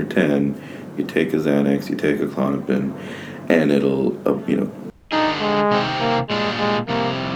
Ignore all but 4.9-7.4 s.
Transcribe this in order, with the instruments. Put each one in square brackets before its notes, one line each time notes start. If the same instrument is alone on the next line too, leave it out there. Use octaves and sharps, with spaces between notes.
[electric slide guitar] D3 G3 D4 G#4 [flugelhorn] D#4
[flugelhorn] G#3
[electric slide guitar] C3 D#3 G3 C4 G4
[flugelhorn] A#3
[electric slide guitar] A#2 G3 D4 G#4 [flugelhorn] G#3
[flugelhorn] G#3
[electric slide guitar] F2 C3 G3 [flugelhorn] A#3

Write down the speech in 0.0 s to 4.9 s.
ten, you take a Xanax, you take a Klonopin, and it'll uh, you know